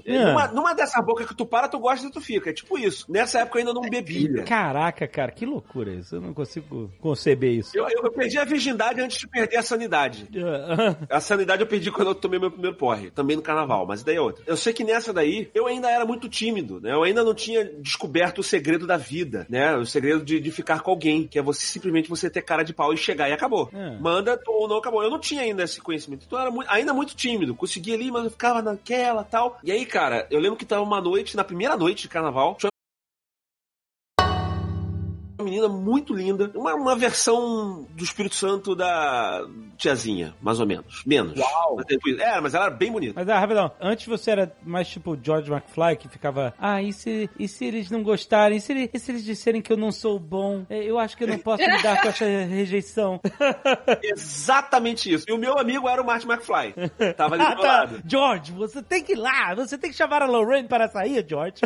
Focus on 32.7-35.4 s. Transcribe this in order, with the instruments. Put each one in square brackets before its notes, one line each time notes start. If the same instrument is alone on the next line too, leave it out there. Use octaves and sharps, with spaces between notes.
[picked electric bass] E2 G2 [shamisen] F#4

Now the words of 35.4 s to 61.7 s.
uma menina muito linda, uma, uma versão do Espírito Santo da tiazinha, mais ou menos. Menos. Uau. Mas É, mas ela era bem bonita. Mas, ah, rapidão, antes você era mais tipo George McFly, que ficava, ah, e se, e se eles não gostarem? E se, ele- e se eles disserem que eu não sou bom? É, Eu acho que eu não posso lidar com essa rejeição. Exatamente isso. E o meu amigo era o Martin McFly. Tava ali Ah, do meu tá. lado. George, você tem que ir lá, você tem que chamar a Lorraine para para sair, George?